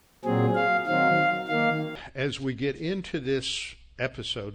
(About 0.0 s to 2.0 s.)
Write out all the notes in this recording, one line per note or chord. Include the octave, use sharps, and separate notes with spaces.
A#2 F#3 C4 G#4
F5
D#3 F#3 C4 F5
D#3 A#3 F5